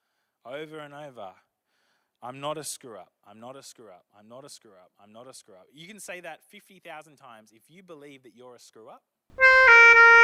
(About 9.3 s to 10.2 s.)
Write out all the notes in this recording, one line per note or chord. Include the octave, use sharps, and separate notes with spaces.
C5
A#4
A#4